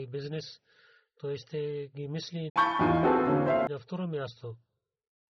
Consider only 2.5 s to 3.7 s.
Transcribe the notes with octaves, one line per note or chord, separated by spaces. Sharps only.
G#5 A5 B5 C#6 G6 A6
E2 D#4 F4 G#5
C4 F#4 G#4 A4 B4
D3 A#3 C#4
C5 E5 F5